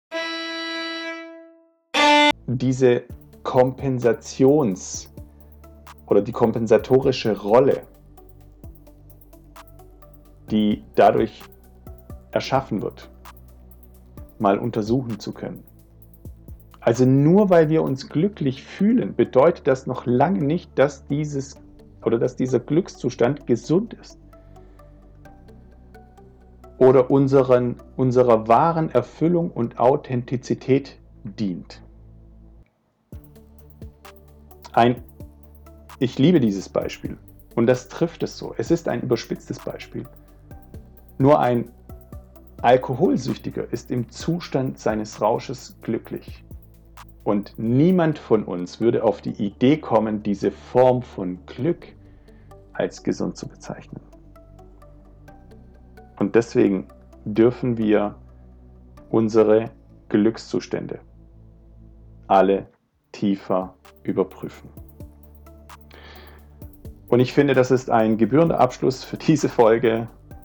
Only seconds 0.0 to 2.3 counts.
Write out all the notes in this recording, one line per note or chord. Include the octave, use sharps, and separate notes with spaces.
E4
D4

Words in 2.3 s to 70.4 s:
diese Kompensations- oder die kompensatorische Rolle, die dadurch erschaffen wird, mal untersuchen zu können. Also nur weil wir uns glücklich fühlen, bedeutet das noch lange nicht, dass dieses oder dass dieser Glückszustand gesund ist oder unseren, unserer wahren Erfüllung und Authentizität dient. Ein, ich liebe dieses Beispiel und das trifft es so. Es ist ein überspitztes Beispiel. Nur ein Alkoholsüchtiger ist im Zustand seines Rausches glücklich. Und niemand von uns würde auf die Idee kommen, diese Form von Glück als gesund zu bezeichnen. Und deswegen dürfen wir unsere Glückszustände alle tiefer überprüfen. Und ich finde, das ist ein gebührender Abschluss für diese Folge.